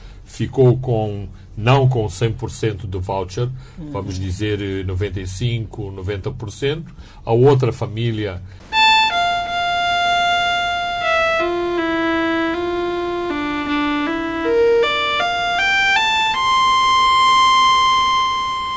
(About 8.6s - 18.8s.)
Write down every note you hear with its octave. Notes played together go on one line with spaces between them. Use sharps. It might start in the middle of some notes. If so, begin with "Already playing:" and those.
A5
F5
F5
E5
F4
E4
F4
D4
D4
E4
A#4
D5
F5
G5
A5
C6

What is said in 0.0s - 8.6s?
ficou com não com 100% do voucher, vamos dizer 95, 90%, a outra família